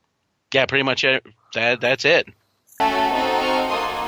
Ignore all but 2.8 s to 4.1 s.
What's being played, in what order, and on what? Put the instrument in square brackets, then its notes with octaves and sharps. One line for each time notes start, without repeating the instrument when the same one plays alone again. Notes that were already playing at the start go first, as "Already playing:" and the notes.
Already playing: [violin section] A3 C#4 F#4 A4
C4 D#4 F#4 A4
C#6 F6
A#3 D#4 F#4 A4 C6 D#6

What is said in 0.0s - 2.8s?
yeah, pretty much it. That that's it.